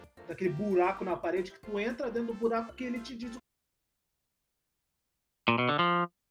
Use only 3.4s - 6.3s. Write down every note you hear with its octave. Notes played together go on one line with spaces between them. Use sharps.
A#2
B2
D3
F3